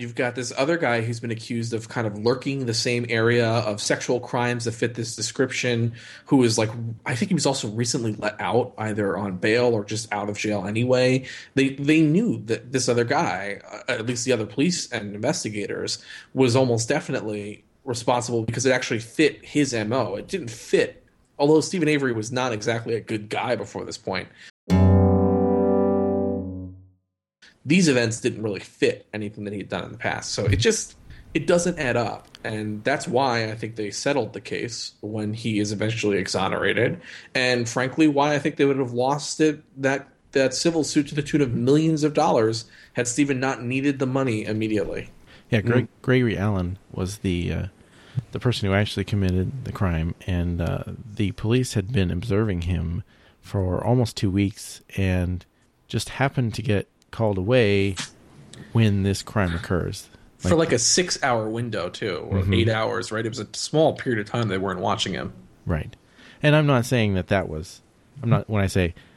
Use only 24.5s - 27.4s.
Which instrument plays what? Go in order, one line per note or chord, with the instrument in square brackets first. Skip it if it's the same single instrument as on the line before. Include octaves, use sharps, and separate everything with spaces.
[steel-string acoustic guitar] F#2 [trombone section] G3 B3